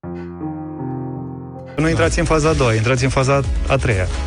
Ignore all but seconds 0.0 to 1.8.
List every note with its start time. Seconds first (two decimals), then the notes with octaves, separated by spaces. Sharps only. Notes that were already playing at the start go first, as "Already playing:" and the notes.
0.03 F2
0.40 D#3
0.79 C3
1.16 F2
1.55 C4